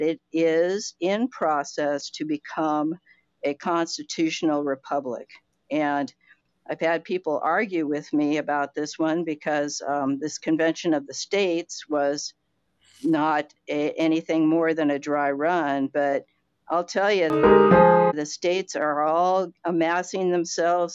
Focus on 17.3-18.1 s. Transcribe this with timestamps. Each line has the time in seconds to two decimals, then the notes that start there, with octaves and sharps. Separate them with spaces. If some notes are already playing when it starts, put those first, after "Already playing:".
Already playing: D3 D#4
17.43 G#3 G4 A#4
17.71 F3 G#4 C5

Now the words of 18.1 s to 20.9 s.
the states are all amassing themselves.